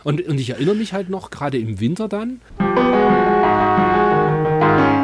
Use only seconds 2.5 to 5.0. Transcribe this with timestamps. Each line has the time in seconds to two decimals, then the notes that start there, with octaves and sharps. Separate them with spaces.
2.60 F3 G4
2.77 B3
2.93 G#3 F#4
3.10 F3
3.26 G#3
3.43 G#2
3.60 G#2
3.77 F3
3.94 G#3
4.11 D#3
4.28 D#3
4.45 D#3
4.61 G#2 F4
4.78 C#4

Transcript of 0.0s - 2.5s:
Und, und ich erinnere mich halt noch, gerade im Winter dann,